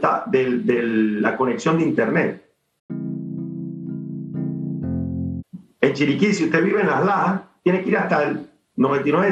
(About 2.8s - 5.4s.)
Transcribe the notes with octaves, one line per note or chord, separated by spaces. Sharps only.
D3 F3 G#3 C4 E4
D3 F3 G#3 C4 E4
D3 F3 G#3 C4 E4
D3 F3 G#3 C4 E4
F2 C3 F3 A3 C4